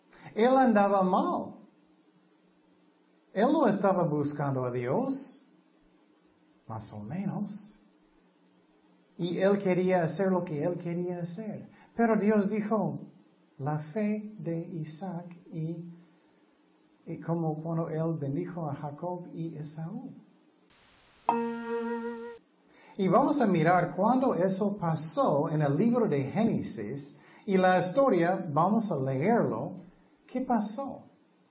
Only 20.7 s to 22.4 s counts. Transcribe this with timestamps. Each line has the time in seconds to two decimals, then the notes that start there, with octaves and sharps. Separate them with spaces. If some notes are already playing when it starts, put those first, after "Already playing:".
21.29 A#3 A#4 A#5